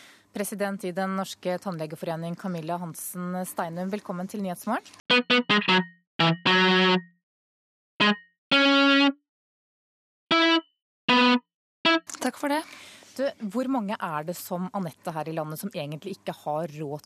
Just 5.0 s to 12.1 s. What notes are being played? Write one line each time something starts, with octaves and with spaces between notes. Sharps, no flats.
B3
B3
G#3
F#3
E3
F#3
G#3
C#4
E4
B3
E4